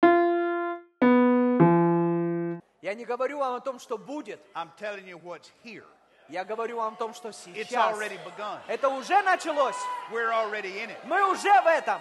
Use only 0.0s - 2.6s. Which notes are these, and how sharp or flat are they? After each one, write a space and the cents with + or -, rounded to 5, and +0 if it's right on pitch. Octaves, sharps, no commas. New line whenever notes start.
F4 -20
B3 +0
F3 -40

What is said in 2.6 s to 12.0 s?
Я не говорю вам о том, что будет. I'm telling you what's here. Я говорю вам о том, что It's сейчас. already begun. Это уже началось. We're already in it. Мы уже в этом.